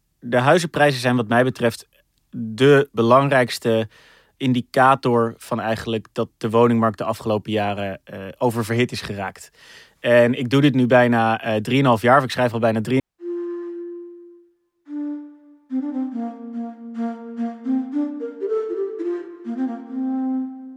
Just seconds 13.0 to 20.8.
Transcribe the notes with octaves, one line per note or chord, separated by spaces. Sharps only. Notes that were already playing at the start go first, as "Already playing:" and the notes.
F4
D4
C4
D4
C4
A#3
A#3
A#3
A#3
C4
D4
A#4
G4
A4
F4
G4
E4
F4
A#3
C4
A#3
C4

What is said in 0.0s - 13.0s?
de huizenprijzen zijn wat mij betreft de belangrijkste indicator van eigenlijk dat de woningmarkt de afgelopen jaren uh, oververhit is geraakt. En ik doe dit nu bijna uh, 3,5 jaar, of ik schrijf al bijna